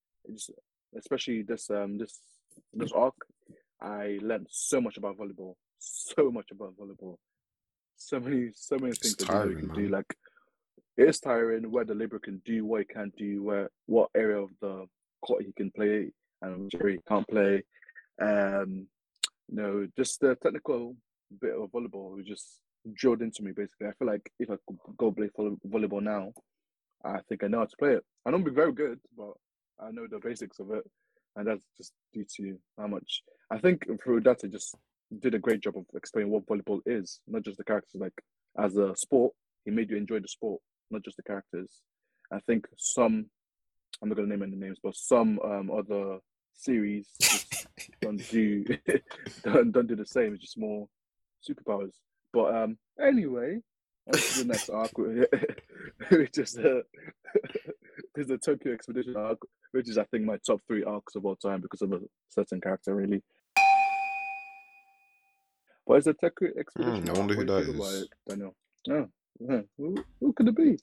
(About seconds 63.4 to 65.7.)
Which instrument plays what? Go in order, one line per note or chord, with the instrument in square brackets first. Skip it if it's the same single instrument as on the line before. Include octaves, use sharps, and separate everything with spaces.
[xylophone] G5 D#7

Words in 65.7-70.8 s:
But it's the Tokyo Expedition. Hmm, I wonder who What do you that is. Daniel? Yeah. Who, who could it be?